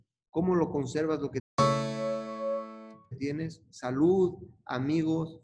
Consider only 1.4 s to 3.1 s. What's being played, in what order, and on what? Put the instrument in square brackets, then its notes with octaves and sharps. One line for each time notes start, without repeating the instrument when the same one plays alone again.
[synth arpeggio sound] B1 C#3 A#3 [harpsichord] A3 E4 [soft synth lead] C#5 [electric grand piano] C#6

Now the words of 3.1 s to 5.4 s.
tienes? Salud, amigos,